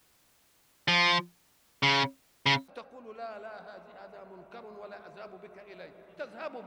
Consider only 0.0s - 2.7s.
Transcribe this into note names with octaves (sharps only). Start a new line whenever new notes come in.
F3
C#3
C#3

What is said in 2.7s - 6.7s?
تقول لا لا هذه هذا منكر ولا أذهب بك إليه. تذهب